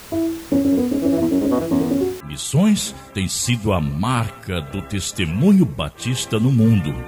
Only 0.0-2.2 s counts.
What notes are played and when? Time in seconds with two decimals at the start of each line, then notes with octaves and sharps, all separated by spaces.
0.12 E4
0.51 E2 C#4
0.65 C#4
0.71 F#2
0.77 B3
0.91 G#2 C#4
1.02 E3
1.05 C#4
1.12 E3
1.17 E4
1.22 E2
1.31 F#2 C#4
1.41 G#2
1.45 C#4
1.51 B2
1.57 E4
1.60 E3
1.71 E2 C#4
1.81 B3
1.91 C#4
2.00 F#4